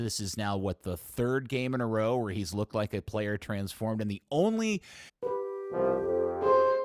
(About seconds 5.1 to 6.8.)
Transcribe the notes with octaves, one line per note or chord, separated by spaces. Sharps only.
G4 B4
C2 B2 F3
F2
G#4 C5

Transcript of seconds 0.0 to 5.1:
This is now what the third game in a row where he's looked like a player transformed, and the only